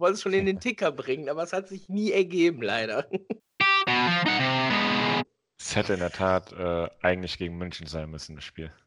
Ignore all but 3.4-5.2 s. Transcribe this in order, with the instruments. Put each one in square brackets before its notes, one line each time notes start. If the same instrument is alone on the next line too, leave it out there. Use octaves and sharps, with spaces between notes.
[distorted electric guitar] G4
B2
F3
D#4 F#5
C3
G#3 B3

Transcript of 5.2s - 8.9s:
Es hätte in der Tat äh, eigentlich gegen München sein müssen, das Spiel.